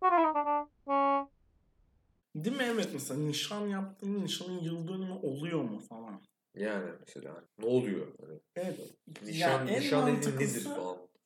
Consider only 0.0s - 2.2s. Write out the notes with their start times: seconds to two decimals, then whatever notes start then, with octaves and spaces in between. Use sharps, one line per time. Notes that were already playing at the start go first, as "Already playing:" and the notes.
0.03 F#4
0.11 F4
0.18 E4
0.24 D#4
0.35 D4
0.45 D4
0.89 C#4